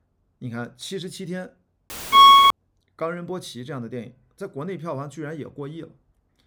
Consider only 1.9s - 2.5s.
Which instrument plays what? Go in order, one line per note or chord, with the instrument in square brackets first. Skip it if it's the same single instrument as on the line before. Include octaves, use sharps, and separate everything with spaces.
[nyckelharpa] C#6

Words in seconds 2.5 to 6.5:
《冈仁波齐》这样的电影，在国内票房居然也过亿了。